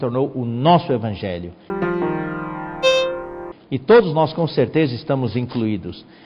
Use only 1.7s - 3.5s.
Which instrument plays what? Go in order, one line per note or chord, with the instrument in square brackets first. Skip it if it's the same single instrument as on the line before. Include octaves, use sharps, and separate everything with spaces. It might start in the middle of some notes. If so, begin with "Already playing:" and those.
Already playing: [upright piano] F3 G3
F3
D#3
[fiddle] C5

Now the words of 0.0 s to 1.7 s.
tornou o nosso evangelho.